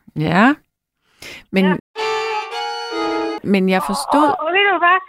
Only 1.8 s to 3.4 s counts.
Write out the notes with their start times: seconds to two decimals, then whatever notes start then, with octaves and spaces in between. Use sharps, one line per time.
1.96 F#4 G4 A4
2.51 A#4 F#5 G#5
2.91 D#4 E4 G#4 A4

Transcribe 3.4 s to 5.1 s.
men jeg forstod... Og, og ved du hvad?